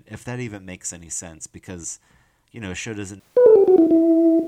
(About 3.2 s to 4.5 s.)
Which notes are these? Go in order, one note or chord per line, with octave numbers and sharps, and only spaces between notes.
B4
A4
G4
F#4
E4
E4